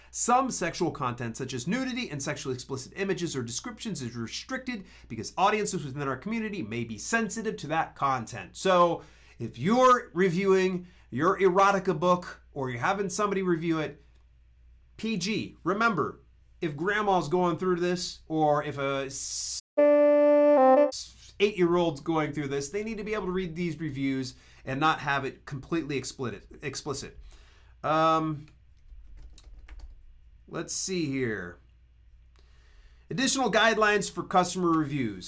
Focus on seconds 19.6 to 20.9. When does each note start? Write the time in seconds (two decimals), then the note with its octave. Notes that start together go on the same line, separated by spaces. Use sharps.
19.78 D4
20.57 C4
20.76 D4